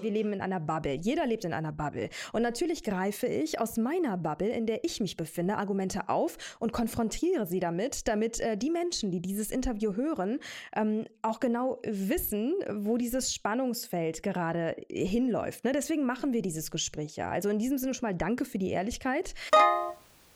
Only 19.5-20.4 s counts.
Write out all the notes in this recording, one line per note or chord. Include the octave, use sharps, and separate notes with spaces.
F4 G#4 D#5